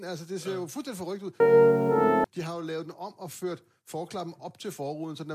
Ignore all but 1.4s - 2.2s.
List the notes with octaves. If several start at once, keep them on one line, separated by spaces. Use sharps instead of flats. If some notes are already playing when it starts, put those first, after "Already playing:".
Already playing: C#3 F#3 A3 A#4
G#2 F3 A3 C4 A4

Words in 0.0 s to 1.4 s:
Altså, det ser ja. jo fuldstændig forrygt ud.